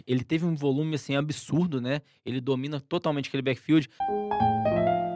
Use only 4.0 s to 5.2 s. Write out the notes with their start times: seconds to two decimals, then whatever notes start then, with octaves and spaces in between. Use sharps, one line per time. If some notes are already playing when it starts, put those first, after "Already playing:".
Already playing: G5
4.08 G#3
4.31 G#5
4.40 A2 G5
4.65 D#5
4.71 F3 E5
4.87 F5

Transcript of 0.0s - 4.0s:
Ele teve um volume, assim, absurdo, né? Ele domina totalmente aquele backfield.